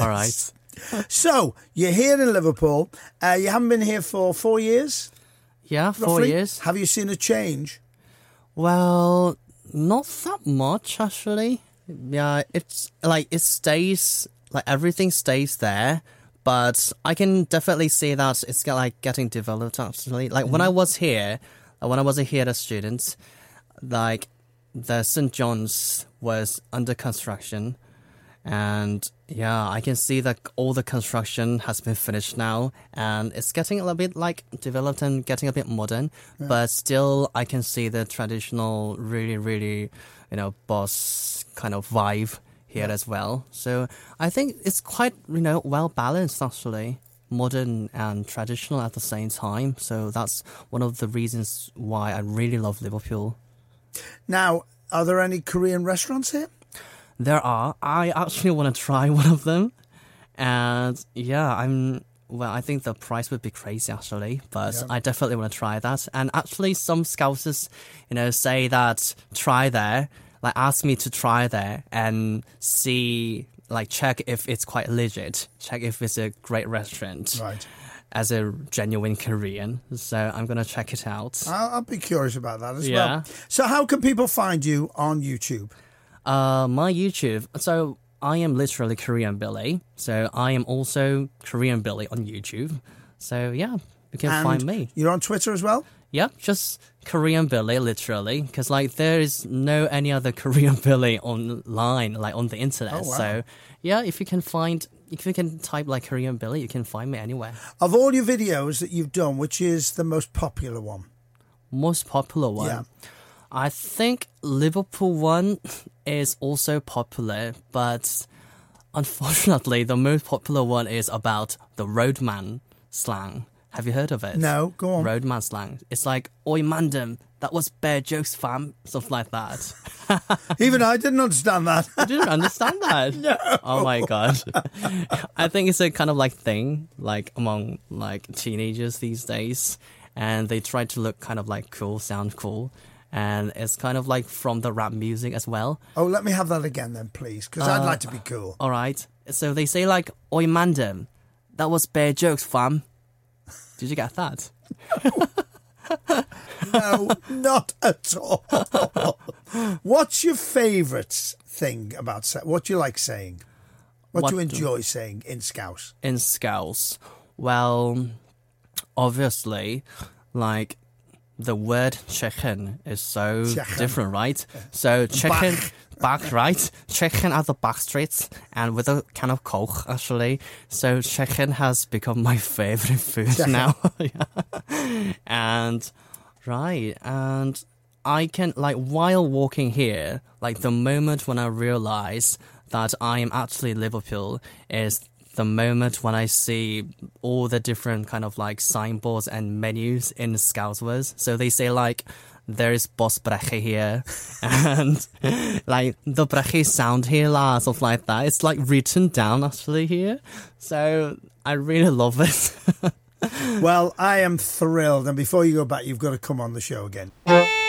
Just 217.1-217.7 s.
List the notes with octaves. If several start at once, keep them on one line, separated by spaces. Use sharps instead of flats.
F3 A4